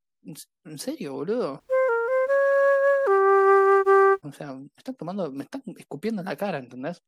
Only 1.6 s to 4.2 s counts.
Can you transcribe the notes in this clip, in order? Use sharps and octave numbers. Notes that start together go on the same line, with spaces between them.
C5
A#4
C5
C#5
G4
G4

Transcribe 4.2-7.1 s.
O sea, me están tomando, me están escupiendo en la cara, ¿entendés?